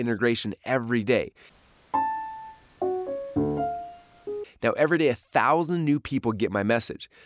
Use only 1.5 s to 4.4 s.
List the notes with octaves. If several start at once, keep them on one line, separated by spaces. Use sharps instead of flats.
A5
F#4
C#5
D2
F5
G#4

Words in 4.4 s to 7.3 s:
Now, every day, a thousand new people get my message.